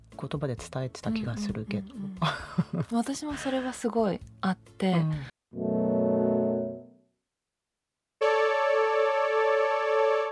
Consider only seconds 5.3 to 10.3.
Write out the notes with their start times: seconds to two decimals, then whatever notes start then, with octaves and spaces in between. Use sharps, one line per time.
5.54 F#2 B2 F#3 A3
8.21 A4 C#5 D5